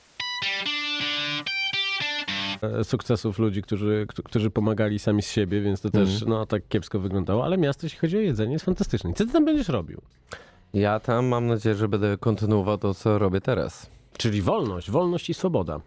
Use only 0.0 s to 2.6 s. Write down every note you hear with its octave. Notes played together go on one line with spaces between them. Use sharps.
B5
G3
D4
D3
G5
G4
D4
G2